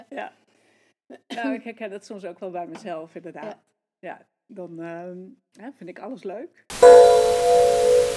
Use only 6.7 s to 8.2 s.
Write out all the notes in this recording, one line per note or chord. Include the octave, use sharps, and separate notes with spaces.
A4 B4 C#5 F5